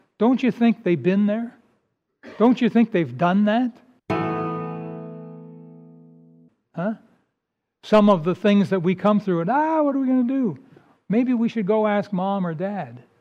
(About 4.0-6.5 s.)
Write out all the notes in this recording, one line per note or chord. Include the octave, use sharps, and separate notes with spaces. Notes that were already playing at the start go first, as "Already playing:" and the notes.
E3 A3 B3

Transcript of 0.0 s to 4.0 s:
don't you think they've been there? Don't you think they've done that?